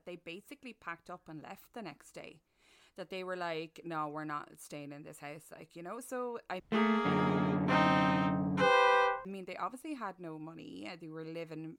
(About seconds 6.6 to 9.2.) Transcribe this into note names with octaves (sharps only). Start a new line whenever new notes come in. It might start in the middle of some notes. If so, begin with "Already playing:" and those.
A3 A#3 G#4
F#2 D3
C4 D#4
G4 B4 C5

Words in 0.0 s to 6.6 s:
they basically packed up and left the next day. That they were like, no, we're not staying in this house. Like, you know, so I